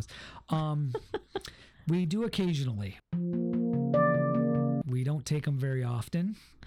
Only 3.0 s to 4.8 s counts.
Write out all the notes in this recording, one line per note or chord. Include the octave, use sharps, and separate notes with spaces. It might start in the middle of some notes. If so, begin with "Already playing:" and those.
F3
A#3
A#3
C#3
E3 D5
C#3
A#3
C#3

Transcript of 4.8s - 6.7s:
We don't take them very often,